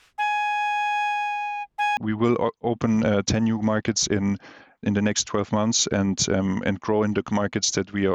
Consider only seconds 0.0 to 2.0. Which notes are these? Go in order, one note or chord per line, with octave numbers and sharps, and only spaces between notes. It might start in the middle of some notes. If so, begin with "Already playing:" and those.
G#5
G#5